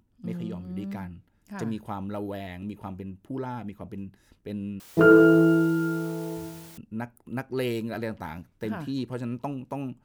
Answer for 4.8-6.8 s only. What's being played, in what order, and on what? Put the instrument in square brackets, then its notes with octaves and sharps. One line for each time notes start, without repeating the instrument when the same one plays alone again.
[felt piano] E3 A4 F6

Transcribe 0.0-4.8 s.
ไม่ค่อยยอมอยู่ด้วยกันค่ะ จะมีความระแวง มีความเป็นผู้ล่า มีความเป็นเป็น